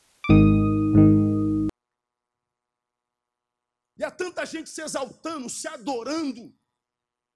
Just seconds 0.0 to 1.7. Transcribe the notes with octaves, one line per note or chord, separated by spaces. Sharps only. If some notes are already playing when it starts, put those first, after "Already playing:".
D6
G#1 G#2 D#3 D#6
G#1 G#2 D#3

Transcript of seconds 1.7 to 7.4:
E há tanta gente se exaltando, se adorando,